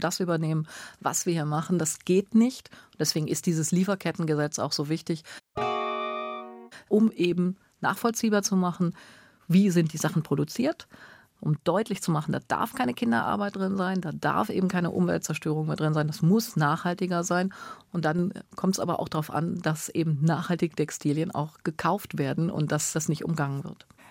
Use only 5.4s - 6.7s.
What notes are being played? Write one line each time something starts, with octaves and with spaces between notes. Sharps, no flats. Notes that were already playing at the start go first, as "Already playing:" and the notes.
A#3 F#4 G#4 D#5 D6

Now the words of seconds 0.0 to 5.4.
das übernehmen, was wir hier machen. Das geht nicht. Deswegen ist dieses Lieferkettengesetz auch so wichtig,